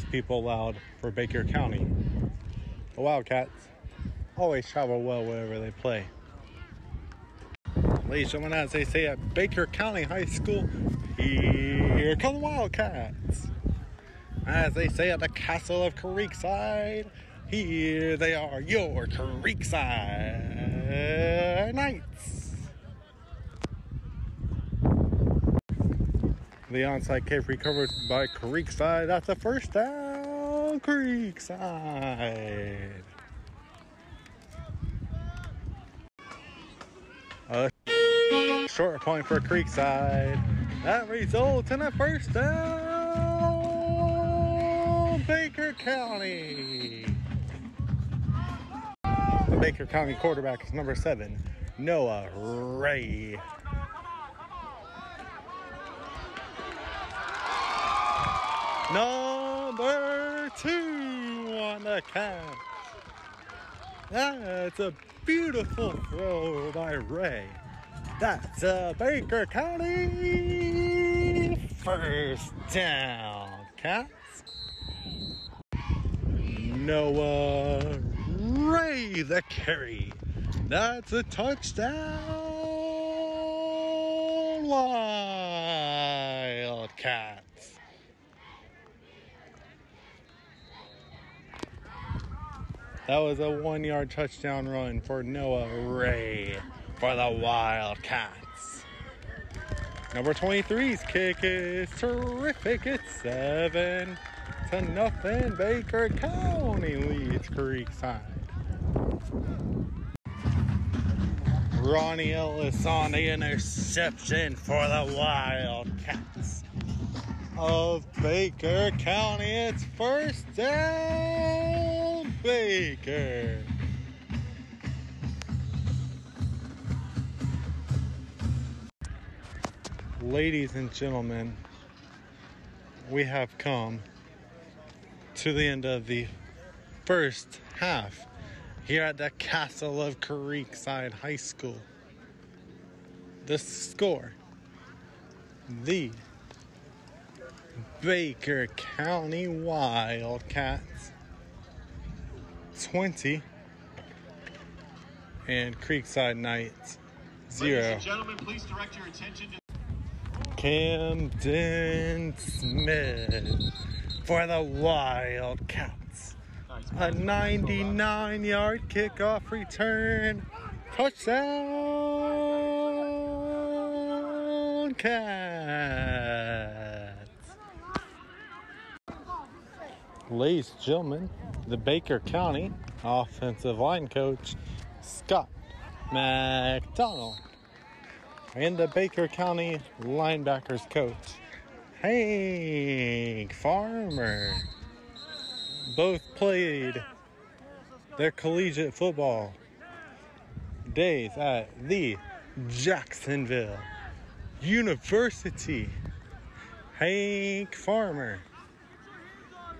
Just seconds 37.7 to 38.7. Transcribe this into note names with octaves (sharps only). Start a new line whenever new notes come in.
A#4
C#4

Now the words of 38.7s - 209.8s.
short point for Creekside. That results in a first down, Baker County. Baker County quarterback is number seven, Noah Ray. Number two on the catch. That's a beautiful throw by Ray. That's a Baker County first down. Cats. Noah Ray the carry. That's a touchdown. Wildcats. That was a one yard touchdown run for Noah Ray for the Wildcats. Number 23's kick is terrific. It's seven to nothing. Baker County leads Creekside. Ronnie Ellis on the interception for the Wildcats of Baker County. It's first down, Baker. Ladies and gentlemen, we have come to the end of the first half here at the Castle of Creekside High School. The score the Baker County Wildcats 20 and Creekside Knights Ladies 0. and gentlemen, please direct your attention to Camden Smith for the Wildcats. A 99 yard kickoff return. Touchdown, Cats. Ladies and gentlemen, the Baker County offensive line coach, Scott McDonald and the Baker County linebackers coach, Hank Farmer. Both played their collegiate football days at the Jacksonville University. Hank Farmer